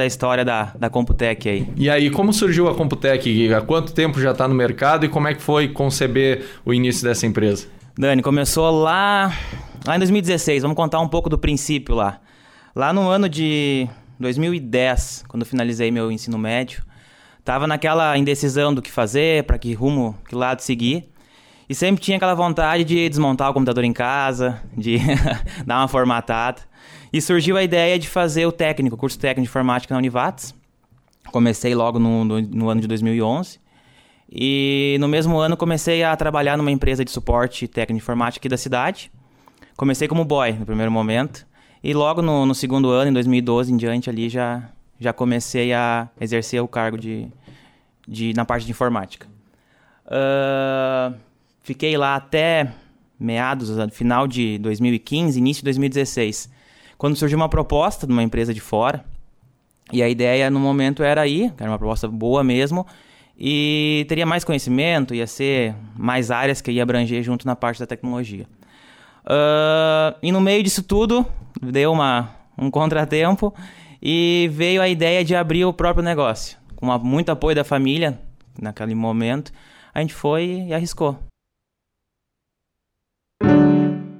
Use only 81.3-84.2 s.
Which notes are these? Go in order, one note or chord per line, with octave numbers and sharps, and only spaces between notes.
D3 F#3 G#3 D4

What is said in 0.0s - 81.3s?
da história da, da Computec aí. E aí, como surgiu a Computec? Há quanto tempo já está no mercado e como é que foi conceber o início dessa empresa? Dani, começou lá, lá em 2016. Vamos contar um pouco do princípio lá. Lá no ano de 2010, quando eu finalizei meu ensino médio, tava naquela indecisão do que fazer, para que rumo, que lado seguir. E sempre tinha aquela vontade de desmontar o computador em casa, de dar uma formatada. E surgiu a ideia de fazer o técnico, o curso técnico de informática na Univates. Comecei logo no, no, no, ano de 2011. E no mesmo ano comecei a trabalhar numa empresa de suporte técnico de informática aqui da cidade. Comecei como boy no primeiro momento. E logo no, no segundo ano, em 2012 em diante, ali já, já comecei a exercer o cargo de, de, na parte de informática. Uh, Fiquei lá até meados, final de 2015, início de 2016, quando surgiu uma proposta de uma empresa de fora. E a ideia no momento era ir, era uma proposta boa mesmo, e teria mais conhecimento, ia ser mais áreas que ia abranger junto na parte da tecnologia. Uh, e no meio disso tudo, deu uma, um contratempo e veio a ideia de abrir o próprio negócio. Com uma, muito apoio da família naquele momento, a gente foi e arriscou.